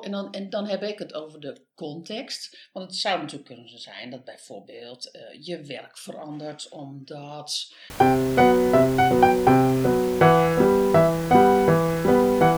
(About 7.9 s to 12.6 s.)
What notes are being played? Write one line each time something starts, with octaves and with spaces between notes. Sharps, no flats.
C3 G5
F#3 B3 F#5
C3 E5
F#5
F#3 B3
G5
C3 G5
F#3 B3
E3 F#5
G3 B3
E3 E5
G3 B3 F#5
E3
G3 B3
E3 F#5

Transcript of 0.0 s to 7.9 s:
En dan, en dan heb ik het over de context. Want het zou natuurlijk kunnen zijn dat bijvoorbeeld je werk verandert omdat